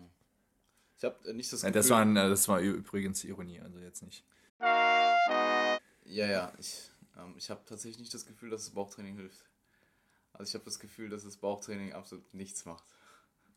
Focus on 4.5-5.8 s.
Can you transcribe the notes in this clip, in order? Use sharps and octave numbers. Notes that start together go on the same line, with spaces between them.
A#3 D#4 F#4 F5
G#3 B3 D#4 F#4 D#5